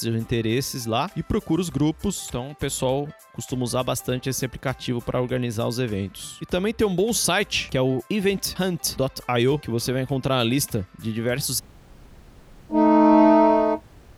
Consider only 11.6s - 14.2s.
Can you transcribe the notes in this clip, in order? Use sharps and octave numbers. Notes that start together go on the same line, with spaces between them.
A3 D#4